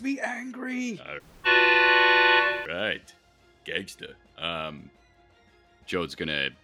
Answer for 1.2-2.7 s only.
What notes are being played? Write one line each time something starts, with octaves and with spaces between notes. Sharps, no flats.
F4 F#4 B4 D5 A5 C#6